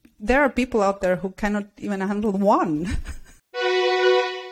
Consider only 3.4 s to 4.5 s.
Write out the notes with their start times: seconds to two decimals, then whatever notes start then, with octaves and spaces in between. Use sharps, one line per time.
3.53 F#4 B4